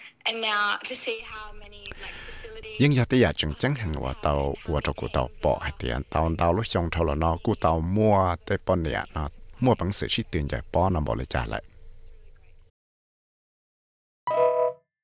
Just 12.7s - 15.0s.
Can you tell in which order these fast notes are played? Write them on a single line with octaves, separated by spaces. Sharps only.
B5 D#5 E5 B4